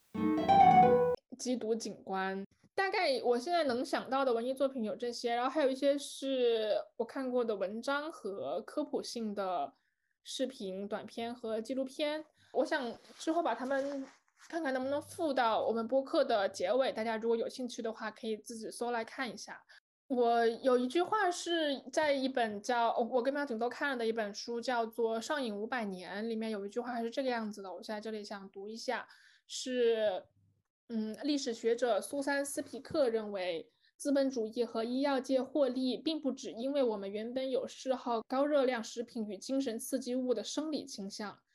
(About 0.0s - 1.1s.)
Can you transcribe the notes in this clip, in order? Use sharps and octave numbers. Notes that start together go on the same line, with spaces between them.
A3 D#4
E2 E5
G5
C3 E3 A3 F#5
F#5
E2 B4